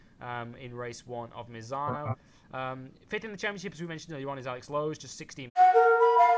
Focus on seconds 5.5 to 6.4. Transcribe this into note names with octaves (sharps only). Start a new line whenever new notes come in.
F#5
A#4
B5
F5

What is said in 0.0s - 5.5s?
um, in race one of Misano. Um, fifth in the championship, as we mentioned earlier on, is Alex Lowes, just 16